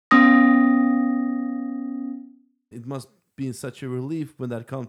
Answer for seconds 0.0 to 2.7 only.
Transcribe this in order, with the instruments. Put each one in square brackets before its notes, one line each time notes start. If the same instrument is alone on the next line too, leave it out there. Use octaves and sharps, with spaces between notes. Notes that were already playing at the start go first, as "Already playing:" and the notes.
[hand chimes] B3 C#4 D#6 A#6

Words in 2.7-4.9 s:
it must be such a relief when that comes